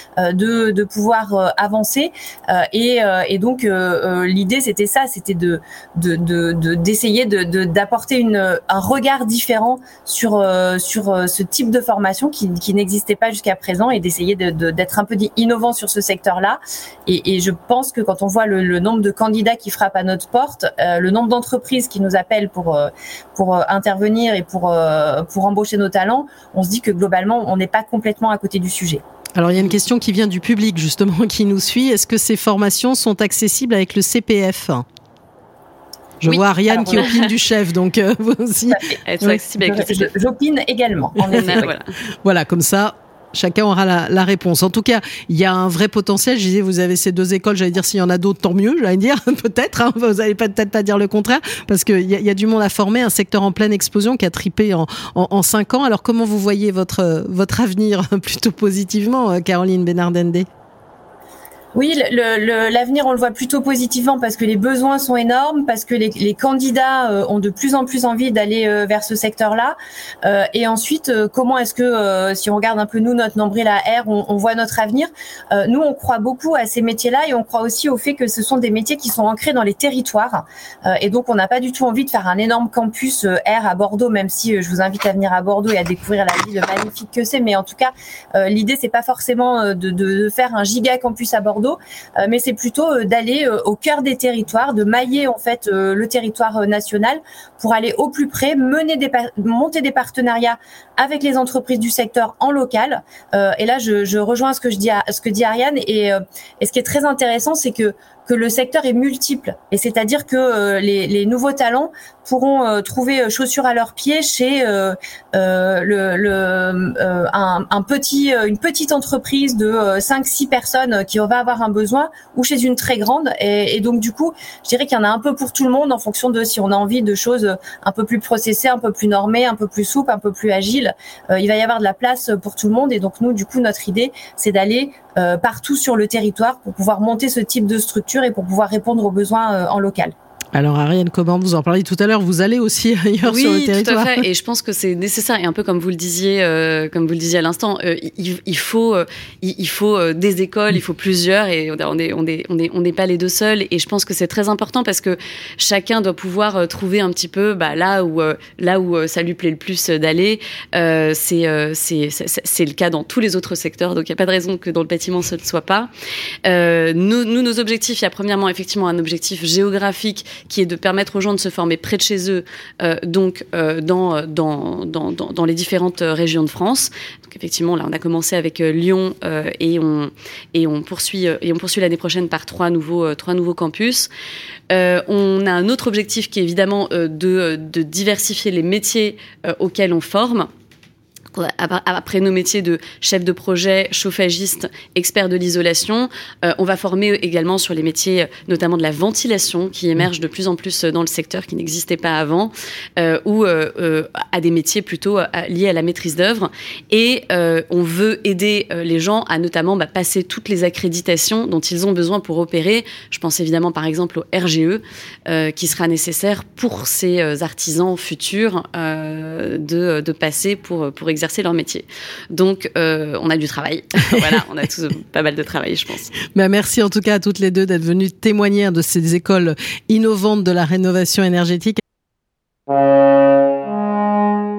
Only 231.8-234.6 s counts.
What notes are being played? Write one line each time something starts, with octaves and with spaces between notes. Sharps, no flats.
C#3
G#3